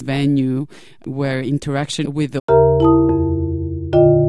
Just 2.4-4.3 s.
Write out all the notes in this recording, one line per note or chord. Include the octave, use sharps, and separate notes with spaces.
D#2 C#3 G4 A#4 E5 A#5
E4 A5 D#6
F2
A#2 D3 F4 D#5 G5